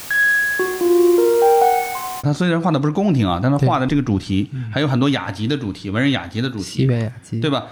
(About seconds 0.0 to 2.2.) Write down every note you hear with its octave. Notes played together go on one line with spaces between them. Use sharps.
G#6
F#4
F4
A#4
G5
F#5
C6